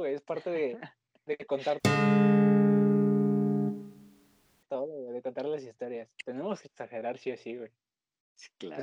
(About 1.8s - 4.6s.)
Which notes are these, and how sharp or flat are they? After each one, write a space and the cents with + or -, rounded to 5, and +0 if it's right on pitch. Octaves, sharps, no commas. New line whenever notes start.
D3 -35 G#3 -30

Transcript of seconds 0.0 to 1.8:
güey. Es parte de, de contar